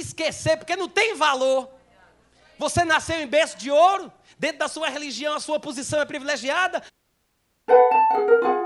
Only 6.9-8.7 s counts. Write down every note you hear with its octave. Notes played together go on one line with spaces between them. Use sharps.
A4 B4 F#5
A5
G#4 F#5
A#4
F4 G#4 F#5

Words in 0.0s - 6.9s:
esquecer, porque não tem valor. Você nasceu em berço de ouro, Dentro da sua religião, a sua posição é privilegiada.